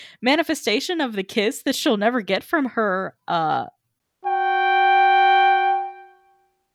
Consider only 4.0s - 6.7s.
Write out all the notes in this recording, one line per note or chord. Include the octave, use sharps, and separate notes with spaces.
F#4 G5